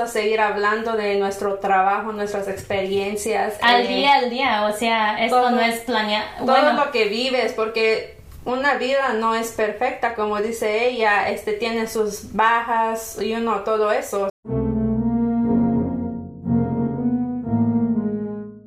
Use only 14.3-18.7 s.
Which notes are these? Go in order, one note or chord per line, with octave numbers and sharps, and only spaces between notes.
C#2 C3 A3
A#3
F#1 F2 C#3
F1 F2 C#3 A#3
B3
A1 A2 A#3
G#3